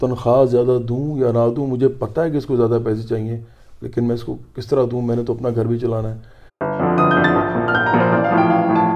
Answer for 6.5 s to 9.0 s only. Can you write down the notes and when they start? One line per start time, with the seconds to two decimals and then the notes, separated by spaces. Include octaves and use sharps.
6.61 G1
6.80 F2 D3 F3
6.98 G1 D#6
7.11 G6
7.17 F2 D3 F3
7.24 A6
7.36 A#1
7.55 A#2 F3
7.68 F6
7.74 A#1 G6
7.86 A#5
7.93 A#2 F3
8.00 C5
8.12 A1 D5
8.24 F5
8.31 A2 F3
8.38 G5
8.50 A1 F5
8.69 A2 F3
8.75 A5